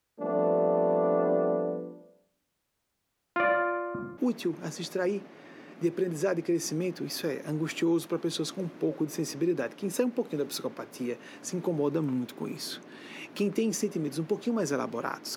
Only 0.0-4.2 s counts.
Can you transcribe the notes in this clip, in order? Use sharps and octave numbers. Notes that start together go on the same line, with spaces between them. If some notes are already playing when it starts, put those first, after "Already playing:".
F3 G3 A3 B3 C4 D4
F4 D5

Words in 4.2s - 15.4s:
útil a se extrair de aprendizado e crescimento, isso é angustioso para pessoas com um pouco de sensibilidade. Quem sai um pouquinho da psicopatia se incomoda muito com isso. Quem tem sentimentos um pouquinho mais elaborados,